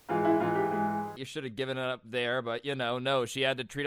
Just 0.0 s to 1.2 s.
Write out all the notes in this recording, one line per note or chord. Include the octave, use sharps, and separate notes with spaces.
G#2 E3 G#3 F4
E4
G#2 E3 G#3 F4
G4
G#2 E3 G#3 G#4